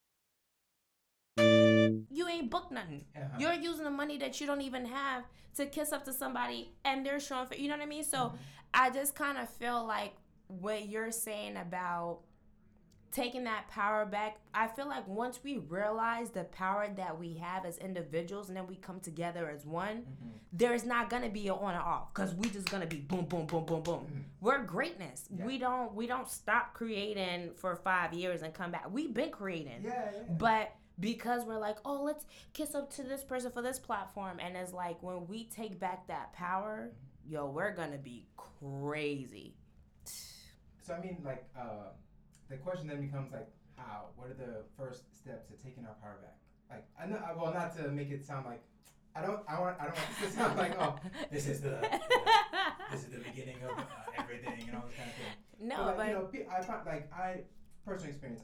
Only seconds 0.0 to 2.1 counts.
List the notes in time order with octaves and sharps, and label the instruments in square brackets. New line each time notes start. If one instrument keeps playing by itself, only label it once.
[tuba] A2 [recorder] D5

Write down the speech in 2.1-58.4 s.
You ain't booked nothing. Uh-huh. You're using the money that you don't even have to kiss up to somebody and they're showing, you know what I mean? So I just kind of feel like what you're saying about taking that power back i feel like once we realize the power that we have as individuals and then we come together as one mm-hmm. there's not gonna be an on and off because we just gonna be boom boom boom boom boom mm-hmm. we're greatness Yeah. we don't we don't stop creating for five years and come back we've been creating Yeah. yeah. but because we're like, oh, let's kiss up to this person for this platform. And it's like when we take back that power, mm-hmm. yo, we're gonna be crazy. So I mean, like, uh, the question then becomes like, how? What are the first steps to taking our power back? Like, I know, well, not to make it sound like I don't. I want. I don't want this to sound like oh, this is the this is the beginning of uh, everything and all this kind of thing. No, but, like, but, you know, I find like I personal experience.